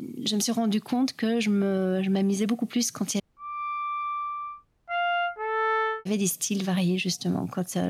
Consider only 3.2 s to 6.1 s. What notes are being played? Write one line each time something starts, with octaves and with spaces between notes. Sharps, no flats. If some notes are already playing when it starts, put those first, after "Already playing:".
D6
F5
A4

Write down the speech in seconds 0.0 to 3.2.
je me suis rendu compte que je m'amusais beaucoup plus quand il y